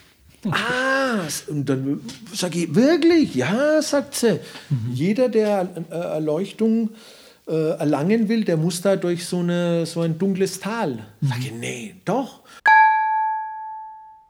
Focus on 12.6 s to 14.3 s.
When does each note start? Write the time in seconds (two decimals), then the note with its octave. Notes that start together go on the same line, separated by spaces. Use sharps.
12.66 A5 G#6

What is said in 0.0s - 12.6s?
Ah, und dann sage ich, wirklich? Ja, sagt sie. Jeder, der äh, Erleuchtung äh, erlangen will, der muss da durch so, eine, so ein dunkles Tal. Sag ich, nee, doch.